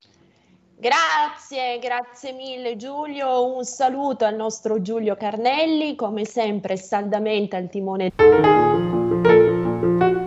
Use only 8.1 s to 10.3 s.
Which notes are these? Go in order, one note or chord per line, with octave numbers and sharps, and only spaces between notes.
G#2 A4
A#4
D#3
G#4
A#2
F3
A#2
F3
A#4
A#2 A4
F3
A#2
F3
F#4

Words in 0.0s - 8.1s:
Grazie, grazie mille Giulio, un saluto al nostro Giulio Carnelli, come sempre saldamente al timone